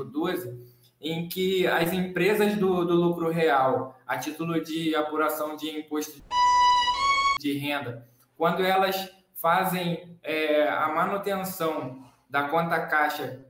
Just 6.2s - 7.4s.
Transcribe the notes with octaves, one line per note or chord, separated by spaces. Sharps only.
B5
C#6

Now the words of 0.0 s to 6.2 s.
12, em que as empresas do, do lucro real, a título de apuração de imposto